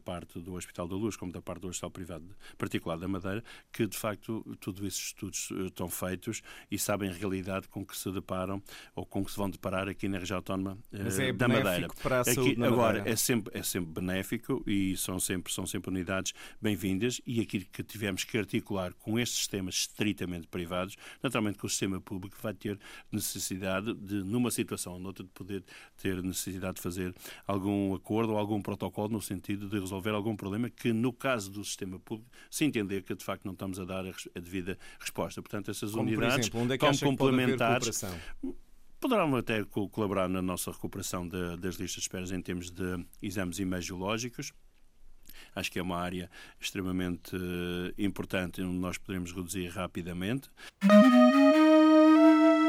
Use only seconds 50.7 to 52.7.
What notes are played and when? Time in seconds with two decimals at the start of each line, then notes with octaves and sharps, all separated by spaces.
50.82 G3
50.89 G#3 D#5
51.03 C4
51.10 B3
51.32 C#4
51.53 D#4
52.16 E5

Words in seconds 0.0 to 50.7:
parte do Hospital da Luz como da parte do Hospital Privado particular da Madeira, que, de facto, todos esses estudos uh, estão feitos e sabem a realidade com que se deparam ou com que se vão deparar aqui na região autónoma uh, Mas é da Madeira. Para a saúde aqui, agora, é sempre, é sempre benéfico e são sempre, são sempre unidades bem-vindas e aquilo que tivemos que articular com estes sistemas estritamente privados, naturalmente que o sistema público vai ter necessidade de, numa situação ou noutra, de poder ter necessidade de fazer algum acordo ou algum protocolo no sentido de resolver algum problema que, no caso do sistema público, se entender que de facto não estamos a dar a devida resposta. Portanto, essas como, unidades, exemplo, onde é como complementares, poderão até colaborar na nossa recuperação de, das listas de espera em termos de exames imagiológicos Acho que é uma área extremamente uh, importante onde nós podemos reduzir rapidamente.